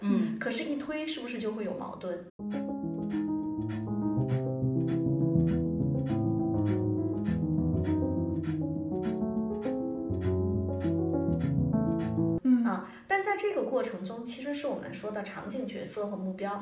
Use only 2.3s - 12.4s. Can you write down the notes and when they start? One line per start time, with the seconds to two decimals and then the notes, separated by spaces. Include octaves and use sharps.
2.39 G#3
2.54 C#4
2.69 C#4
2.83 E3
2.98 G#3
3.12 D#4
3.28 D#4
3.42 D#4
3.57 A2
3.72 A2
3.87 G#3
4.02 D#4
4.17 C3
4.31 C3
4.46 C4
4.62 C3
4.76 E3
4.91 E3
5.06 C#3
5.20 E3
5.35 E2
5.51 E2
5.65 G#3
5.80 C#3
5.95 C4
6.09 A2
6.24 E3
6.39 A2
6.54 G#2
6.69 F#3
6.83 G#2
6.98 E4
7.13 G#3
7.28 E2
7.42 D#3
7.58 E2
7.73 F#2
7.87 D#4
8.02 C4
8.17 E3
8.31 D#3
8.47 D#3
8.61 C#4
8.76 D#3
8.91 F#3
9.05 A3
9.21 A3
9.36 A3
9.50 G#4
9.65 C4
9.80 E4
9.95 E4
10.09 F#2
10.25 F#2
10.39 G#3
10.54 F#2
10.68 C#4
10.84 E3
10.99 F#4
11.13 C#4
11.28 E2
11.43 C#3
11.58 E2
11.73 A3
11.87 E3
12.02 A2
12.17 E3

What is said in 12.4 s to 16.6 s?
嗯啊，但在这个过程中，其实是我们说的场景角色和目标。